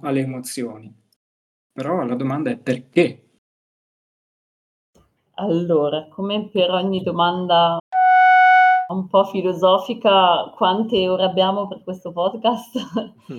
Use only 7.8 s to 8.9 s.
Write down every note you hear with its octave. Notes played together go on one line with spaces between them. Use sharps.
F#5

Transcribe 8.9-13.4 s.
un po' filosofica, quante ore abbiamo per questo podcast?